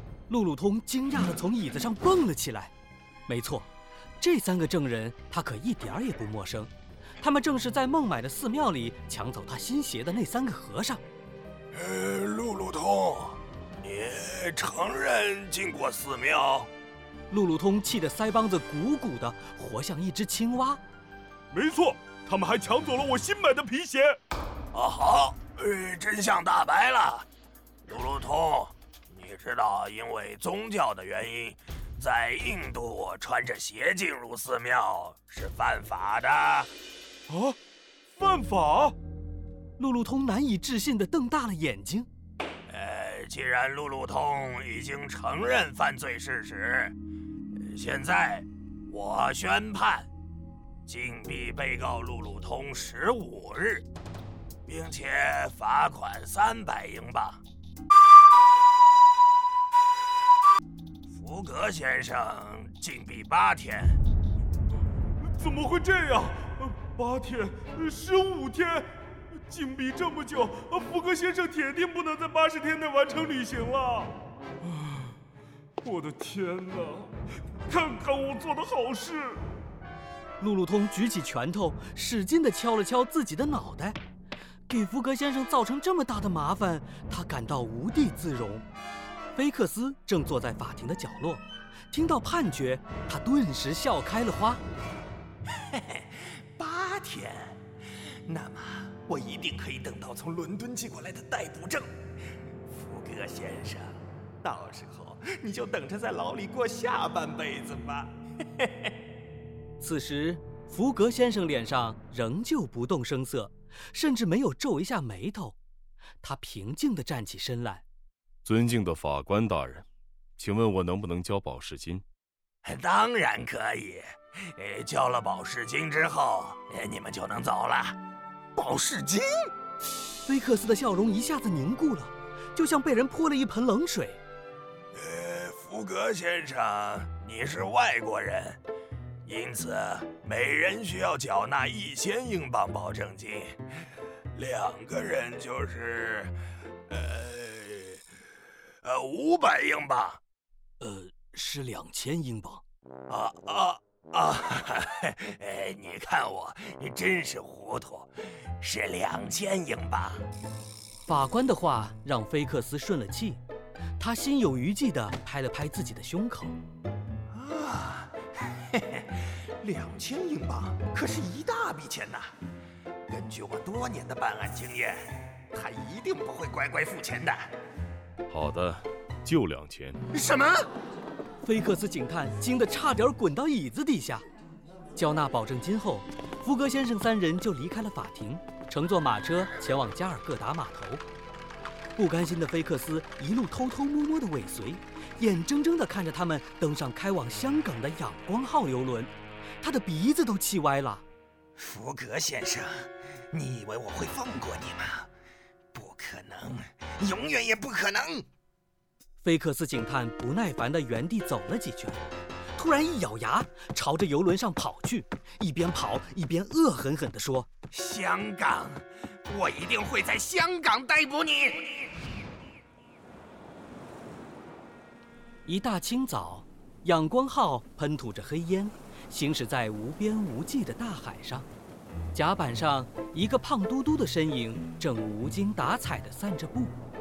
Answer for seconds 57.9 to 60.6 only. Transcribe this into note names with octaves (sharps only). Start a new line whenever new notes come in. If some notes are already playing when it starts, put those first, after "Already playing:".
Already playing: D6
B5
B5
D6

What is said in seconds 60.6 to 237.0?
福格先生禁闭八天。怎么会这样？八天，十五天，禁闭这么久，福格先生铁定不能在八十天内完成旅行了。我的天哪！看看我做的好事！路路通举起拳头，使劲地敲了敲自己的脑袋。给福格先生造成这么大的麻烦，他感到无地自容。菲克斯正坐在法庭的角落，听到判决，他顿时笑开了花。嘿嘿，八天，那么我一定可以等到从伦敦寄过来的逮捕证。福格先生，到时候你就等着在牢里过下半辈子吧。嘿嘿嘿。此时，福格先生脸上仍旧不动声色，甚至没有皱一下眉头。他平静地站起身来。尊敬的法官大人，请问我能不能交保释金？当然可以。呃，交了保释金之后，你们就能走了。保释金？菲克斯的笑容一下子凝固了，就像被人泼了一盆冷水。呃，福格先生，你是外国人，因此每人需要缴纳一千英镑保证金，两个人就是，呃。呃，五百英镑，呃，是两千英镑。啊啊啊！哎，你看我，你真是糊涂，是两千英镑。法官的话让菲克斯顺了气，他心有余悸地拍了拍自己的胸口。两千英镑可是一大笔钱呐！根据我多年的办案经验，他一定不会乖乖付钱的。好的，就两千。什么？菲克斯警探惊得差点滚到椅子底下。交纳保证金后，福格先生三人就离开了法庭，乘坐马车前往加尔各答码头。不甘心的菲克斯一路偷偷摸摸的尾随，眼睁睁地看着他们登上开往香港的仰光号游轮，他的鼻子都气歪了。福格先生，你以为我会放过你吗？不可能。永远也不可能！菲克斯警探不耐烦地原地走了几圈，突然一咬牙，朝着游轮上跑去，一边跑一边恶狠狠地说：“香港，我一定会在香港逮捕你！”一大清早，仰光号喷吐着黑烟，行驶在无边无际的大海上。甲板上，一个胖嘟嘟的身影正无精打采地散着步。